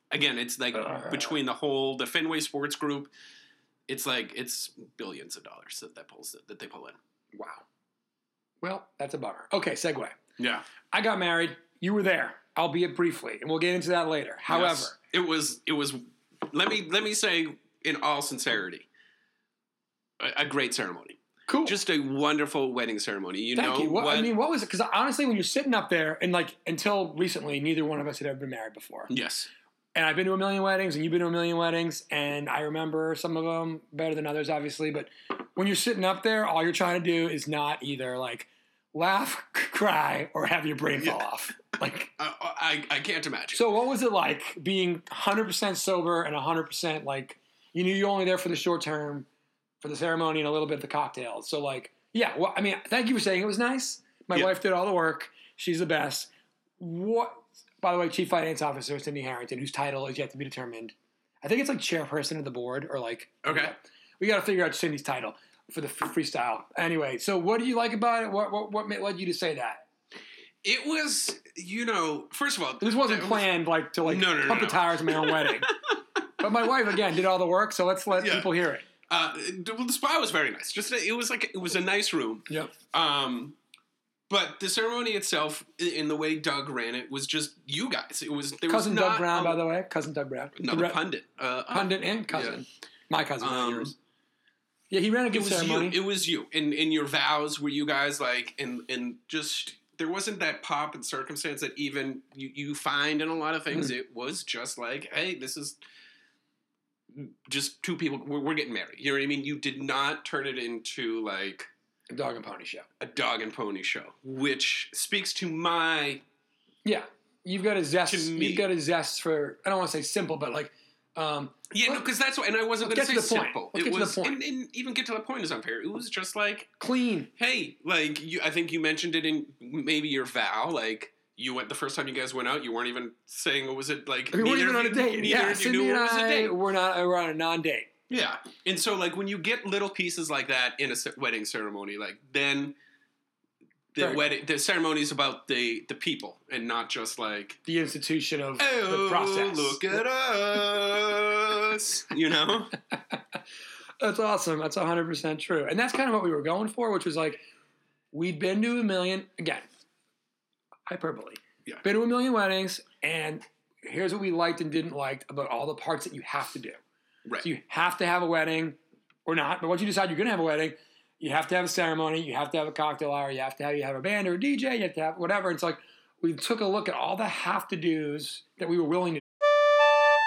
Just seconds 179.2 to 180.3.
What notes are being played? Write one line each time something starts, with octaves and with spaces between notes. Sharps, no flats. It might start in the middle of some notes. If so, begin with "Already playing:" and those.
D5
A5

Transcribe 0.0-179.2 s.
Again, it's like Uh. between the whole the Fenway Sports Group, it's like it's billions of dollars that that pulls that they pull in. Wow. Well, that's a bummer. Okay, segue. Yeah. I got married. You were there, i'll albeit briefly, and we'll get into that later. However, Yes. it was it was. Let me let me say in all sincerity, a, a great ceremony. Cool. Just a wonderful wedding ceremony. You Thank know you. What, what? I mean, what was it? Because honestly, when you're sitting up there, and like until recently, neither one of us had ever been married before. yes. And I've been to a million weddings, and you've been to a million weddings, and I remember some of them better than others, obviously. But when you're sitting up there, all you're trying to do is not either like laugh, cry, or have your brain fall off. Like, I, I I can't imagine. so what was it like being 100% sober and 100% like you knew you're only there for the short term, for the ceremony, and a little bit of the cocktails? So like, yeah. Well, I mean, thank you for saying it was nice. My Yeah. wife did all the work. She's the best. What By the way, Chief Finance Officer Cindy Harrington, whose title is yet to be determined. I think it's like chairperson of the board or like. Okay. We got to figure out Cindy's title for the freestyle. Anyway, so what do you like about it? What what what led you to say that? It was, you know, first of all, This wasn't that was- planned like to like No, no, no, pump the no. tires of my own wedding. But my wife again did all the work, so let's let Yeah. people hear it. Uh, well, the spa was very nice. Just it was like it was a nice room. Yep. Um, but the ceremony itself, in the way Doug ran it, was just you guys. It was there Cousin was Doug not Brown, a- by the way. Cousin Doug Brown. another The pundit. Uh, Pundit and cousin. My cousin, Um, yours. Yeah, he ran a It good was ceremony. you. It was you. In in your vows, were you guys like and and just there wasn't that pop and circumstance that even you, you find in a lot of things. Mm. It was just like, hey, this is just two people. We're, we're getting married. You know what I mean? You did not turn it into like a Dog and Pony Show. a dog and pony show, which speaks to my Yeah, you've got a zest. You've got a zest for. I don't want to say simple, but like, um, yeah, no, because that's what. And I wasn't going to say to the point. simple. Let's it get to the was. And, and even get to the point is unfair. It was just like, clean. hey, like you, I think you mentioned it in maybe your vow, like. You went the first time you guys went out. You weren't even saying, what "Was it like?" We weren't even on a date. Yeah, Cindy knew and it was a I date. we're not. Uh, we're on a non-date. Yeah, and so like when you get little pieces like that in a wedding ceremony, like then the Fair. wedding, the ceremony is about the the people and not just like The institution of oh the process. look at us, you know. That's awesome. That's 100% true. And that's kind of what we were going for, which was like, we'd been to a million, again, hyperbole. Yeah. Been to a million weddings, and here's what we liked and didn't like about all the parts that you have to do. Right. So you have to have a wedding or not, but once you decide you're going to have a wedding, you have to have a ceremony, you have to have a cocktail hour, you have to have, you have a band or a DJ, you have to have whatever. It's like, we took a look at all the have to do's that we were willing to